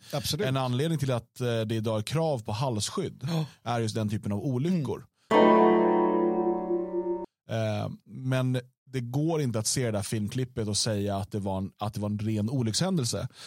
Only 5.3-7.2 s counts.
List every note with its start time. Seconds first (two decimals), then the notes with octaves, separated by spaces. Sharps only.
5.31 F#3 G3 A3 D#4 F4 B4 C#6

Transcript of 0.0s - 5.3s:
Absolut. En anledning till att eh, det idag är krav på halsskydd oh. är just den typen av olyckor.